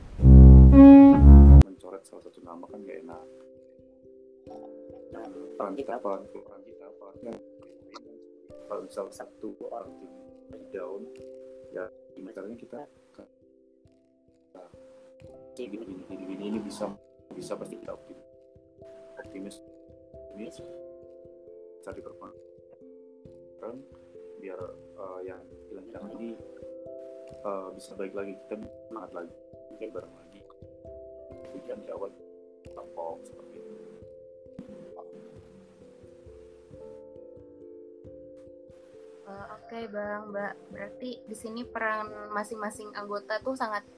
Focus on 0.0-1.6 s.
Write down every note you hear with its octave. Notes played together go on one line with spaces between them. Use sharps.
C2
C#4
C#2